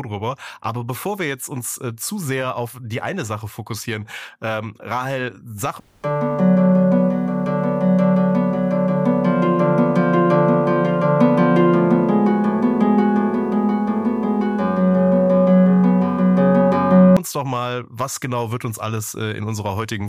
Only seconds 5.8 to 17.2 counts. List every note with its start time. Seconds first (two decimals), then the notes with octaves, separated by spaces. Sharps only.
6.04 D3
6.21 B3
6.39 F#3
6.57 D3
6.75 D3
6.92 B3
7.10 F#3
7.28 D3
7.46 D3
7.63 B3
7.81 F#3
7.98 D3
8.16 D3
8.35 B3
8.53 F#3
8.71 D3
8.88 D3
9.05 B3
9.24 F3
9.42 F4
9.59 D3
9.78 B3
9.95 F3
10.13 F4
10.30 D3
10.48 B3
10.67 F3
10.85 F4
11.01 D3
11.20 B3
11.37 F3
11.56 F4
11.73 A2
11.90 B3
12.09 G#3
12.26 F#4
12.44 A2
12.62 B3
12.80 G#3
12.98 F#4
13.16 A2
13.34 B3
13.52 G#3
13.69 F#4
13.87 A2
14.05 B3
14.23 G#3
14.41 F#4
14.58 F#2
14.76 F#3
14.94 C#3
15.12 B3
15.29 F#2
15.47 F#3
15.66 C#3
15.84 B3
16.01 F#2
16.18 F#3
16.37 C#3
16.55 B3
16.72 F#2
16.91 F#3